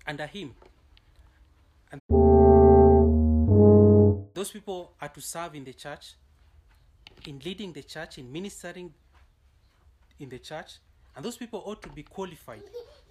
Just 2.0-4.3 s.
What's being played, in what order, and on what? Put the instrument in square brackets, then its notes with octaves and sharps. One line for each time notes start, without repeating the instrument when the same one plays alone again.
[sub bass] D#2 [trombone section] C3 A3 G4
[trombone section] C2 G#3 [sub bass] G2